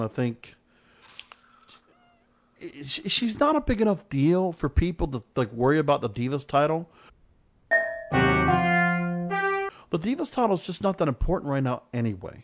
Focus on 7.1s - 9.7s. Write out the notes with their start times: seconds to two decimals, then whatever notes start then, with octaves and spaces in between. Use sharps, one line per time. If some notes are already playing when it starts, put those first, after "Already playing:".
7.71 D#5 E5
8.12 D#2 C3 F#3 F#4 G4
8.48 F3 F4 F#5
9.30 G4